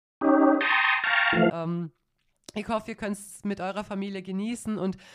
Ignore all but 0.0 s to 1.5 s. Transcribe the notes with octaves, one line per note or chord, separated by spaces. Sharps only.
C#4 D#4 G4
G5 A5 A#5 C6 C#6 D#6
F5 G5 A5 A#5 C#6
E3 F3 A3 F5